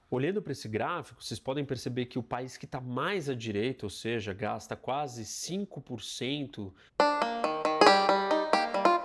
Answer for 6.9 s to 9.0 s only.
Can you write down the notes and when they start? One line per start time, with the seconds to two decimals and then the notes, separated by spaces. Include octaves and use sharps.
7.00 D4
7.22 A#3
7.44 D#3
7.65 D#3
7.81 G#4
7.86 G3 G4
8.09 G3
8.31 D#4
8.53 A#3 G4
8.74 G3
8.85 F4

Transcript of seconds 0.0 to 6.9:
Olhando para esse gráfico, vocês podem perceber que o país que está mais à direita, ou seja, gasta quase 5%